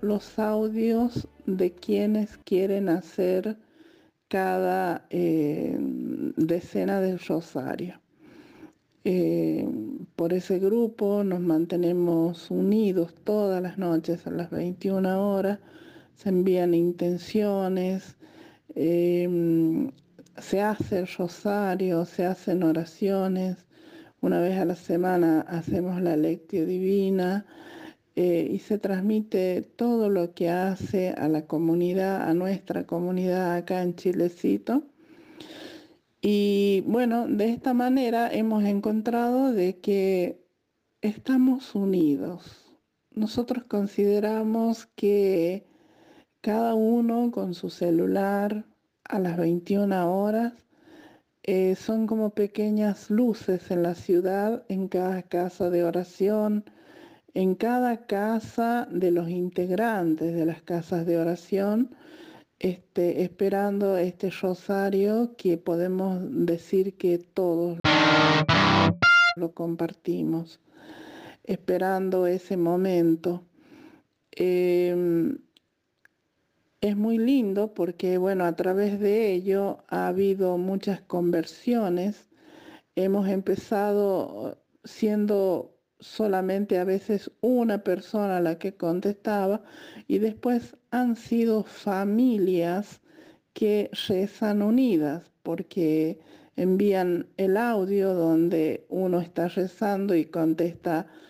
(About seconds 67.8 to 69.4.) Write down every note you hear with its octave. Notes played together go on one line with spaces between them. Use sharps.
D#3 D4
G2 E3
F5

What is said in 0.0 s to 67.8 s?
los audios de quienes quieren hacer cada eh, decena del rosario. Eh, por ese grupo nos mantenemos unidos todas las noches a las 21 horas, se envían intenciones, eh, se hace rosario, se hacen oraciones, una vez a la semana hacemos la lectio divina eh, y se transmite todo lo que hace a la comunidad, a nuestra comunidad acá en Chilecito. Y bueno, de esta manera hemos encontrado de que estamos unidos. Nosotros consideramos que cada uno con su celular a las 21 horas eh, son como pequeñas luces en la ciudad, en cada casa de oración, en cada casa de los integrantes de las casas de oración, este, esperando este rosario que podemos decir que todos